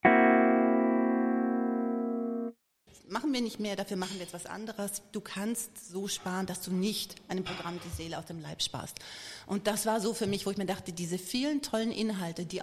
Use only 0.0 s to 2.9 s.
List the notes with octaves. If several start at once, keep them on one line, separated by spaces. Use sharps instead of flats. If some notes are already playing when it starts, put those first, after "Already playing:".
A#3 C4 E4 F#4